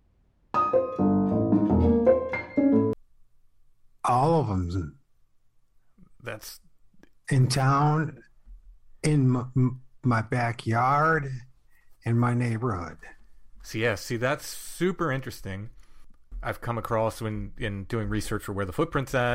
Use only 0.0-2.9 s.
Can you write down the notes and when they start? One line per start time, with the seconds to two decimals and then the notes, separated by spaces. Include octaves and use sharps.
0.54 D#6
0.73 C5
0.99 G1
1.31 A1
1.52 G#2
1.70 E1
1.83 A#3
2.06 C5
2.33 C7
2.57 C#4
2.72 A2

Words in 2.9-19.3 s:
all of them That's in town, in m- my backyard, in my neighborhood. see, yeah, see, that's super interesting. I've come across when in doing research for where the footprints at.